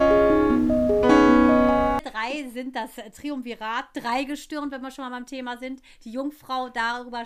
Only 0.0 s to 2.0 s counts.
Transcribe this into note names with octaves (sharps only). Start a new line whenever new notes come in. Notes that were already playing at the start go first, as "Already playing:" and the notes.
Already playing: C#4 F4 D#5
G#4
D#4
B3
D#5
G#4
B3
C#4 D#4
B3
D#5
G#5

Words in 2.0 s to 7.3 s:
drei sind das Triumvirat, drei gestirnt, wenn wir schon mal beim Thema sind. Die Jungfrau, darüber